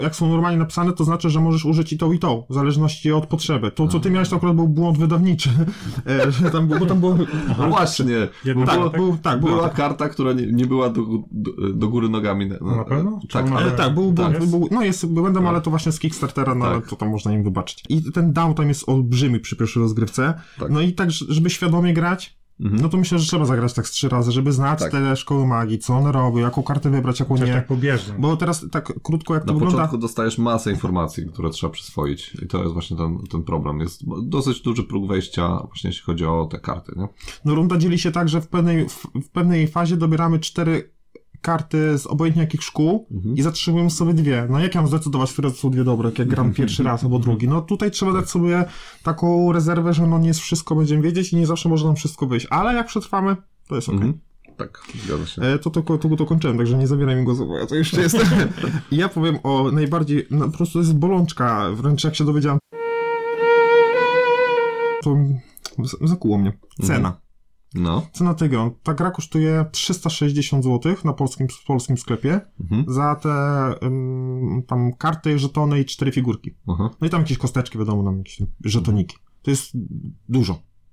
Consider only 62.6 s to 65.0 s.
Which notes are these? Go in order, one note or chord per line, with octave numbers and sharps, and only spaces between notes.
A#4
A#4
B4
A#4